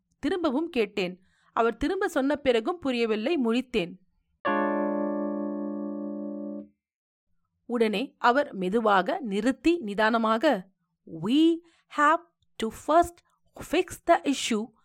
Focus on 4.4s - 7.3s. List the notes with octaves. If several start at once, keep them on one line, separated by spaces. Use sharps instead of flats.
G#3 D4 F4 C#5 D5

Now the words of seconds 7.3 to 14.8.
உடனே அவர் மெதுவாக நிறுத்தி நிதானமாக we have to first fix the issue